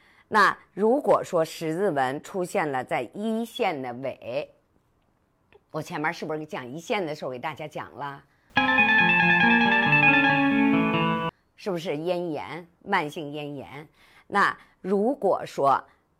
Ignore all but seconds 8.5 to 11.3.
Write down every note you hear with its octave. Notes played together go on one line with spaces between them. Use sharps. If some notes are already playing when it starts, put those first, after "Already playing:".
C4 G#5
A5
A3 G#5
A5
F3 G#5
A5
F3 G#5
A5
A#3 G#5
A5
G3 G#5
A5
D3 G#5
A5
G#5
C#4
A5
G#5
C#4
A3
E3
E3